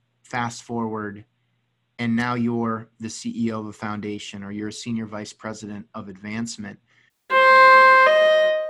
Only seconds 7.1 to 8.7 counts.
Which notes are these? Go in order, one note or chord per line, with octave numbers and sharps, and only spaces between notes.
C5
D#5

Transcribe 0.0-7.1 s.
fast forward, and now you're the CEO of a foundation or you're a senior vice president of advancement.